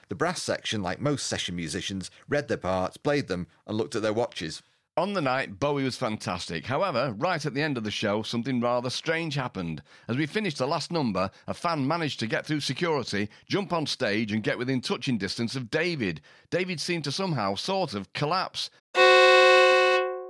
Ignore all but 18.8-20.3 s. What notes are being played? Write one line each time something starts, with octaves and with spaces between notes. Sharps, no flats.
F#4 C5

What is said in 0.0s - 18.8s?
The brass section, like most session musicians, read their parts, played them, and looked at their watches. On the night, Bowie was fantastic. However, right at the end of the show, something rather strange happened. As we finished the last number, a fan managed to get through security, jump on stage, and get within touching distance of David. David seemed to somehow sort of collapse.